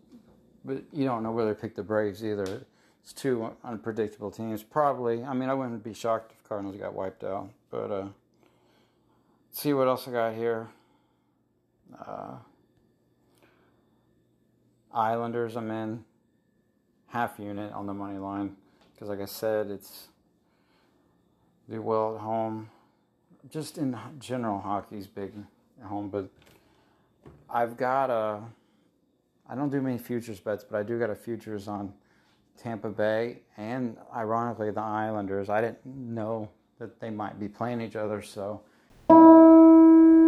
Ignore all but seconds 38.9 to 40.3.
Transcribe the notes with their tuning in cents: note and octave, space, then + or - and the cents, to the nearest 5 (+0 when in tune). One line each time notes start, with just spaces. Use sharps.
E4 -25